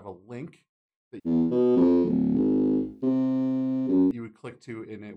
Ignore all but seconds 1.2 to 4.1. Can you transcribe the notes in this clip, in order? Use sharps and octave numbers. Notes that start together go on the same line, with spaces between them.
E2
B2
F2
D1
G#1
C3
F#2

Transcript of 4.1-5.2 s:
you would click to and it